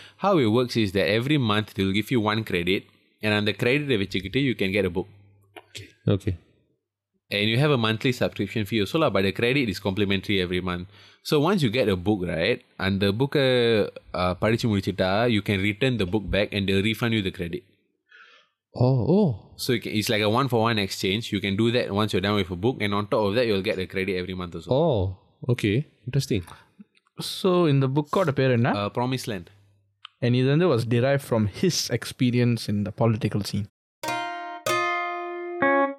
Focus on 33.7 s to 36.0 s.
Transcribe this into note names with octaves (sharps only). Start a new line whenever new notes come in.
D#4 F4
F4 D#5
C#4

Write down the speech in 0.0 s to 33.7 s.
how it works is that every month they'll give you one credit and on the credit வச்சுக்கிட்டு you can get a book. okay And you have a monthly subscription fee also lah, but the credit is complimentary every month. So once you get a book, right, and the book uh, படிச்சு முடிச்சிட்டா, you can return the book back and they'll refund you the credit. oh oh So you can, it's like a one for one exchange. You can do that once you're done with a book, and on top of that, you'll get a credit every month also. oh okay interesting so இந்த புக்கோட பேர் என்ன Uh, Promised Land. and Nidanda was derived from his experience in the political scene.